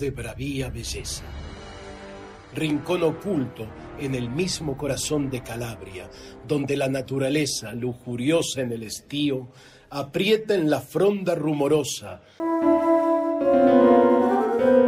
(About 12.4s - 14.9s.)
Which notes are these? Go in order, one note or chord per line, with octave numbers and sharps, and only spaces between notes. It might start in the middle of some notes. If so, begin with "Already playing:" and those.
Already playing: E4
D4
C#4 F4
C4
B3
A#3
F4
F#4
G4
A4
A#4
B3 C5